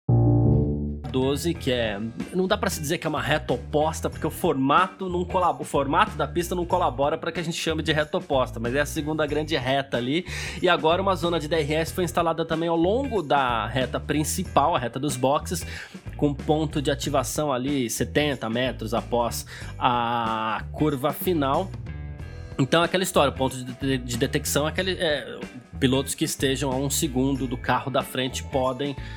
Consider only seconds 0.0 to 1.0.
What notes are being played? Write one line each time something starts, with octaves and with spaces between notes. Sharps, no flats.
A#1
D3
D2
D2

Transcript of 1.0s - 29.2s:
12, que é não dá para se dizer que é uma reta oposta, porque o formato não colabora, o formato da pista não colabora para que a gente chame de reta oposta, mas é a segunda grande reta ali. E agora uma zona de DRS foi instalada também ao longo da reta principal, a reta dos boxes, com ponto de ativação ali 70 metros após a curva final. Então, é aquela história, o ponto de, de detecção é aquele. É, pilotos que estejam a um segundo do carro da frente podem